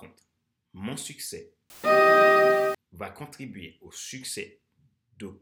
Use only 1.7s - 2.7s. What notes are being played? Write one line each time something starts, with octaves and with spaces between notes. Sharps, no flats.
G4 D#5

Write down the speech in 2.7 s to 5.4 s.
va contribuer au succès de,